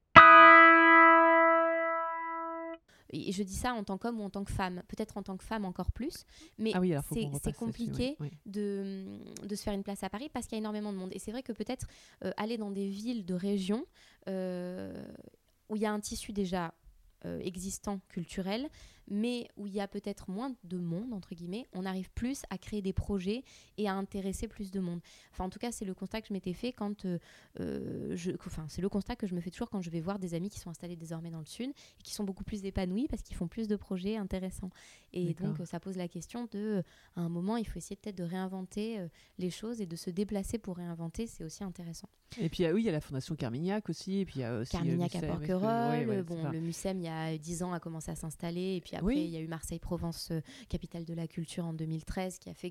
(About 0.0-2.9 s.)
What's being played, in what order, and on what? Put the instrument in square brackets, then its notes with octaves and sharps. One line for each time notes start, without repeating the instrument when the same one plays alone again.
[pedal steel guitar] E4 D#6 F#6